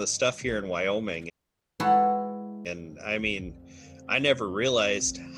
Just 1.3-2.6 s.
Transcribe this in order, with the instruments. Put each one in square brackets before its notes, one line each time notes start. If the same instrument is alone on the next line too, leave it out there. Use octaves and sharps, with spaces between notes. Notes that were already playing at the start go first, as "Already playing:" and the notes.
[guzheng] G#3 E4 F#4 A4 B4